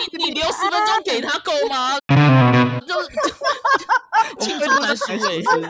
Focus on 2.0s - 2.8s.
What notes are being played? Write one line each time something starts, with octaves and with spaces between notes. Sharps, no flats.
C#3
D3
C3
B2
B2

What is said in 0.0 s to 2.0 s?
你你留十分钟给他够吗？